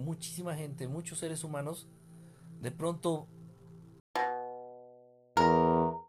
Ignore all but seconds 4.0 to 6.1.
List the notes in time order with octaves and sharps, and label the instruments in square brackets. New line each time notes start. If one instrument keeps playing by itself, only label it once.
[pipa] B2
[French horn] E2 [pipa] A#4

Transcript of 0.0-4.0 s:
muchísima gente, muchos seres humanos, de pronto,